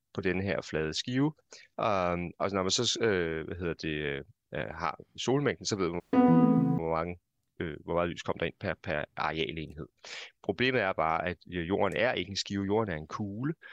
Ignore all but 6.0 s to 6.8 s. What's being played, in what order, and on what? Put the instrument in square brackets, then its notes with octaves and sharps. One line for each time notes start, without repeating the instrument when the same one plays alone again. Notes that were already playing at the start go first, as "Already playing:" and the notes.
[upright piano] B3 [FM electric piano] C4
[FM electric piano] E3
A3
C#3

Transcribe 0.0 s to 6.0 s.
på den her flade skive. Um, og når man så øh, hvad hedder det, øh, har solmængden, så ved man,